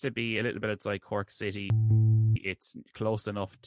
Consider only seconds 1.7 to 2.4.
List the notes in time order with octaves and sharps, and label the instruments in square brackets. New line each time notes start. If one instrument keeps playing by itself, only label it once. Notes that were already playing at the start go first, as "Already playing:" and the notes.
Already playing: [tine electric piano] A2
A2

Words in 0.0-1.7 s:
to be a little bit outside Cork City.